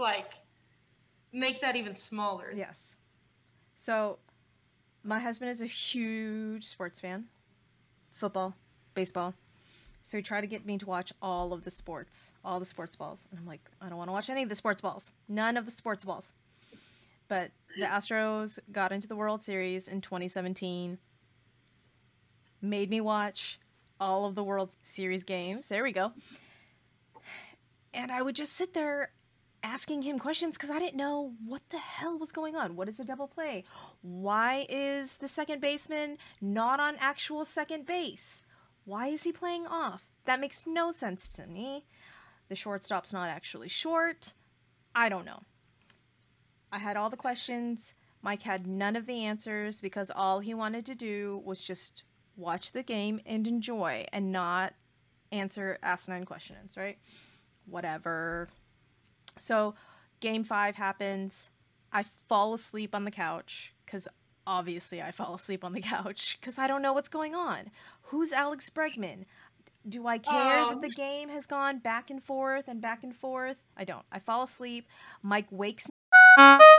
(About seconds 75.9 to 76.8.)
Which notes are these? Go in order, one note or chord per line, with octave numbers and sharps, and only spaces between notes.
F#5
C#4
D#5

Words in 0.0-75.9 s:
like make that even smaller. yes. So, my husband is a huge sports fan. Football, baseball. So he tried to get me to watch all of the sports, all the sports balls. And I'm like, I don't want to watch any of the sports balls. None of the sports balls. But the Astros got into the World Series in 2017. Made me watch all of the World Series games. There we go. And I would just sit there asking him questions because I didn't know what the hell was going on. What is a double play? Why is the second baseman not on actual second base? Why is he playing off? That makes no sense to me. The shortstop's not actually short. I don't know. I had all the questions. Mike had none of the answers because all he wanted to do was just watch the game and enjoy and not answer asinine questions, right? Whatever. So, game five happens. I fall asleep on the couch because obviously I fall asleep on the couch because I don't know what's going on. Who's Alex Bregman? Do I care Oh. that the um. game has gone back and forth and back and forth? I don't. I fall asleep. Mike wakes